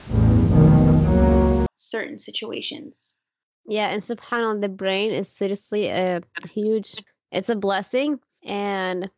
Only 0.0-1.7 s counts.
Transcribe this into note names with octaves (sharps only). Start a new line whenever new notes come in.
A1 E2 G2
F1 B1 B2 D#3
C#2 F#3 A#3